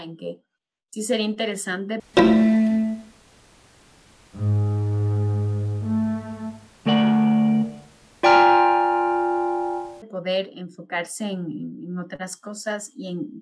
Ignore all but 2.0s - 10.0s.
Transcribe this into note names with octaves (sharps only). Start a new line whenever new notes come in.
F3 A3 E4
G#2
A3
D2 A3 A#4 D5 F#5
F4 D5 G5 G#5 A#5 F6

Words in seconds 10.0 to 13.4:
poder enfocarse en, otras cosas y en